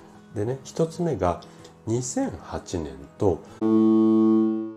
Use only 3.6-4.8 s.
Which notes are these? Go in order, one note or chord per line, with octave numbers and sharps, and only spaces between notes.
A2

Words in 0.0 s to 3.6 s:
でね1つ目が 2008年と